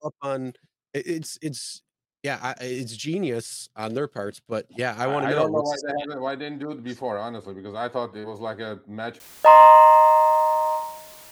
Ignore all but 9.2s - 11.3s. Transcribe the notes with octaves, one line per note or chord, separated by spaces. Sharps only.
D#5 A#5 C6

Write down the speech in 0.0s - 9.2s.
up on it's it's yeah it's genius on their parts but yeah i want to know, know why they, why they didn't do it before honestly because i thought it was like a match